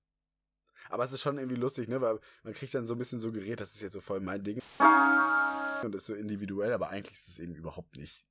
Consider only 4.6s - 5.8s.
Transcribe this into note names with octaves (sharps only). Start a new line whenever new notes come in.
C#4 D#4 C#5 F5